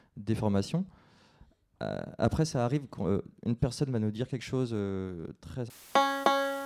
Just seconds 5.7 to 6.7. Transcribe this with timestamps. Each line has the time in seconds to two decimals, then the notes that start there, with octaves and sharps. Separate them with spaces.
5.95 C#4
6.26 C#4